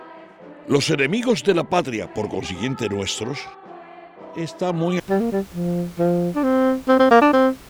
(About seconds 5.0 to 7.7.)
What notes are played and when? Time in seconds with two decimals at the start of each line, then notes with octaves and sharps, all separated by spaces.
5.10 G3
5.20 A#3
5.32 G3
5.54 F3
5.99 F3
6.35 D4
6.43 C4
6.88 C4
6.99 C4
7.11 A#3
7.22 D4
7.33 C4